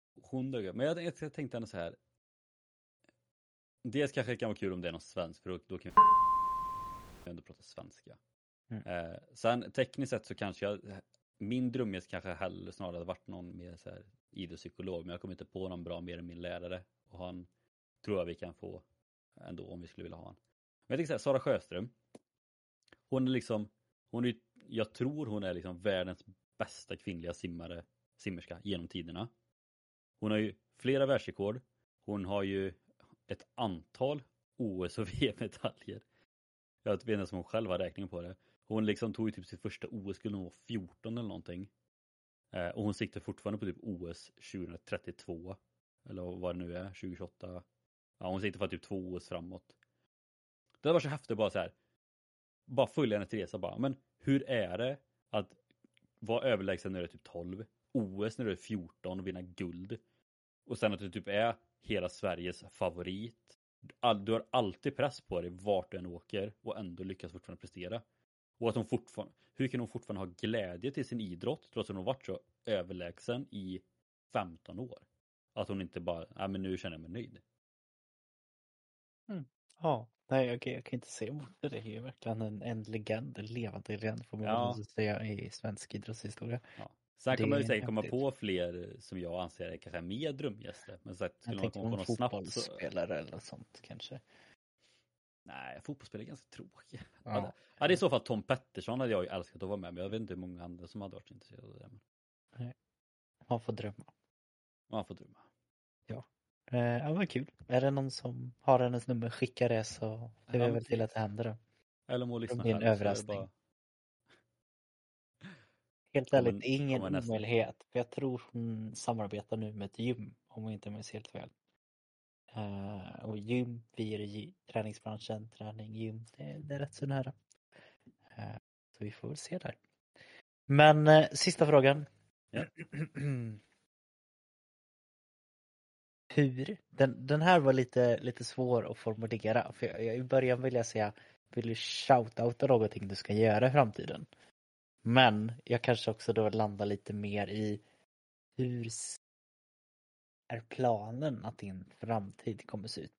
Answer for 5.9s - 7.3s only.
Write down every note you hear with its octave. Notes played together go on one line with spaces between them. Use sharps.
C6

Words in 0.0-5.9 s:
hon dök upp. Men jag, jag tänkte ändå så här. Dels kanske det kan vara kul om det är någon svensk för då, då kan